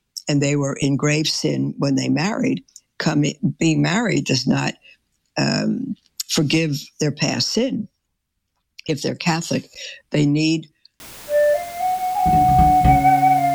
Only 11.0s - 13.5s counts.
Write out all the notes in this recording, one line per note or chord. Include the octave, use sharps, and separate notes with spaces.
D5
F5
F#5
F#5
G#5
F#5
D#3
D3
C#3
D3
C#3
F5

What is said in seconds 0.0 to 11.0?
and they were in grave sin when they married. Coming being married does not um, forgive their past sin if they're Catholic, they need